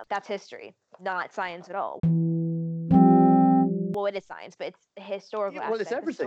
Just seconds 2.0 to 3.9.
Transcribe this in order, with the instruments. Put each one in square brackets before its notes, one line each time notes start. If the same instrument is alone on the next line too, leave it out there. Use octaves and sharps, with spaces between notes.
[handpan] E3
[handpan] F3 G3 [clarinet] C4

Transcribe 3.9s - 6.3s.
Well, it is science, but it's historical Yeah, well, it's aspect, the everything.